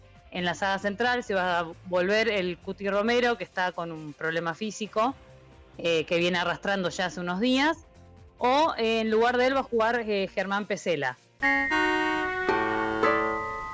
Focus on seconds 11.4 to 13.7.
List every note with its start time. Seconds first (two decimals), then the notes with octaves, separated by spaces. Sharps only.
11.43 C#4 A#6 C7
11.71 D#4 F#4
12.49 A2 G4 A5
13.03 A4 C#5 D5 C6 D#6 B6